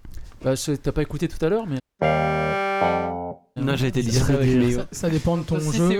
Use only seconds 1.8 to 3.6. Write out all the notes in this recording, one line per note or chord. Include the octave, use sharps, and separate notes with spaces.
D#2 G3 F5
F2 F#5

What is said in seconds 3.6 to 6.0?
Non, euh, j'ai été serait avec- mais- Ça, ça dépend de ton Si, jeu.